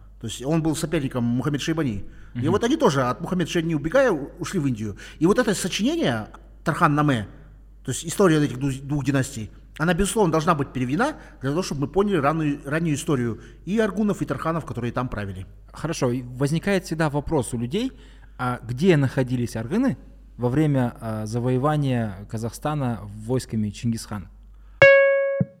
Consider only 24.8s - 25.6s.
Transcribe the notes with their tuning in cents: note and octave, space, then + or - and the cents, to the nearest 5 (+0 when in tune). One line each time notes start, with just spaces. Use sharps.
C#5 -10